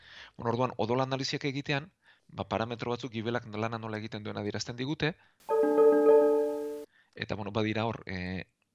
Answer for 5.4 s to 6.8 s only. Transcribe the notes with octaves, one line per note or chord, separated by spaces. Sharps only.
A4 D5 A5
D4
A4 D5 A5
D4
A4 D5 A5
D4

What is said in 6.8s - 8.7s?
eta bueno, badira hor, e,